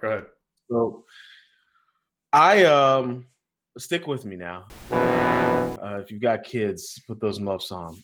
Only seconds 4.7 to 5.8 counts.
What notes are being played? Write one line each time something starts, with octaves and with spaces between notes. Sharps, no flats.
A#1 F#2 B2 E3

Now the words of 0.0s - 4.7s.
Go ahead. So I um stick with me now.